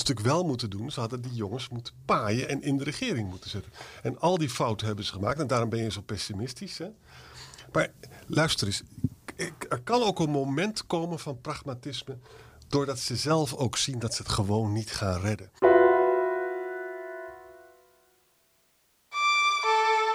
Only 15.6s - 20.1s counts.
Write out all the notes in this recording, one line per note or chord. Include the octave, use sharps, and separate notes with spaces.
F4 F#4 B4 E5
D6
A4